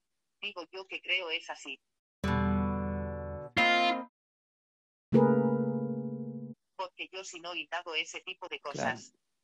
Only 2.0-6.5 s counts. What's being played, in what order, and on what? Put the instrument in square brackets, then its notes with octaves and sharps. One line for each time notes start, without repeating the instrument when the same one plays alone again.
[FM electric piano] E2 G3 [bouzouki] B2 D3
[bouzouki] A#3 C4 D#5 [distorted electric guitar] F4 [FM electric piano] B5
[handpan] C#3 A3 A#3 G#4 A#4 B4